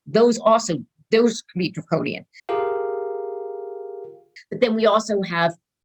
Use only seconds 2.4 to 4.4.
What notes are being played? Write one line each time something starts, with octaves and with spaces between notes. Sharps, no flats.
F4 G4 G#4 A#4 F5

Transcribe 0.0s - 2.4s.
Those also those can be draconian.